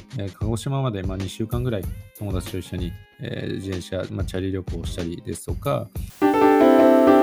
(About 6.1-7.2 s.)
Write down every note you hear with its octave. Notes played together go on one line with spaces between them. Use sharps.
D4 G4
A4
D4 G4
C4 E4
C4 E4
D4 G4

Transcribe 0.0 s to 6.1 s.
えー、鹿児島までまあ2週間ぐらい 友達と一緒に、えー、自転車、まあ、チャリ旅行をしたりですとか、